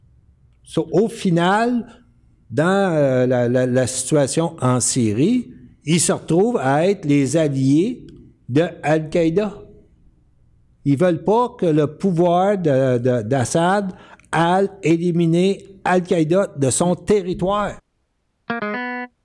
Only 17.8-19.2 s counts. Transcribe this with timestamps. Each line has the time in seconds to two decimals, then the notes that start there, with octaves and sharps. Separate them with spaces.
18.50 A#3
18.62 G#3
18.74 B3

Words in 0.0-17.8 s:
So, au final, dans euh, la, la- la situation en Syrie, ils se retrouvent à être les alliés de Al-Qaïda. Ils veulent pas que le pouvoir d'Assad aille éliminer Al-Qaïda de son territoire.